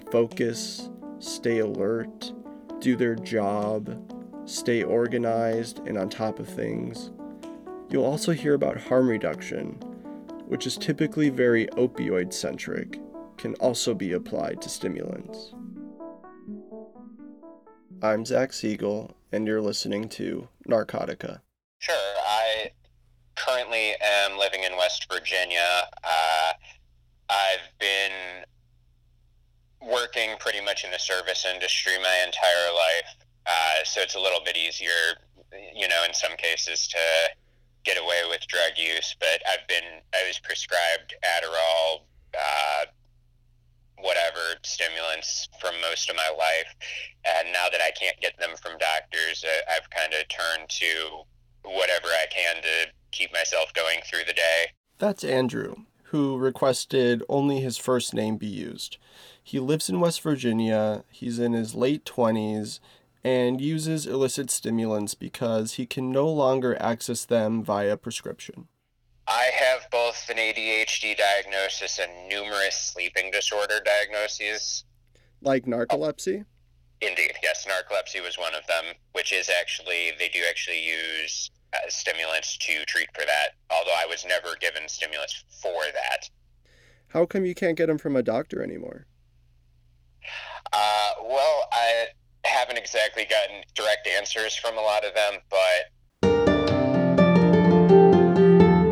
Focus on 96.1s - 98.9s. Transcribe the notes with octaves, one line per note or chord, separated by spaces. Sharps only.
D2 A#4
D2 D5
C3
F3
F3 D5
A#4
D2
A4
F3
F4
C3 G4
F3 F4
F3 G4
D#2 A4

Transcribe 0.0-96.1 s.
focus, stay alert, do their job, stay organized and on top of things. You'll also hear about harm reduction, which is typically very opioid centric, can also be applied to stimulants. I'm Zach Siegel, and you're listening to Narcotica. Sure. I currently am living in West Virginia. Uh, I've been working pretty much in the service industry my entire life, uh, so it's a little bit easier, you know, in some cases to get away with drug use. But I've been, I was prescribed Adderall, uh, whatever stimulants for most of my life, and now that I can't get them from doctors, uh, I've kind of turned to whatever I can to keep myself going through the day. That's Andrew, who requested only his first name be used. He lives in West Virginia, he's in his late 20s, and uses illicit stimulants because he can no longer access them via prescription. I have both an ADHD diagnosis and numerous sleeping disorder diagnoses. Like narcolepsy? Indeed, yes, narcolepsy was one of them, which is actually, they do actually use uh, stimulants to treat for that, although I was never given stimulants for that. How come you can't get them from a doctor anymore? Uh, well, I haven't exactly gotten direct answers from a lot of them, but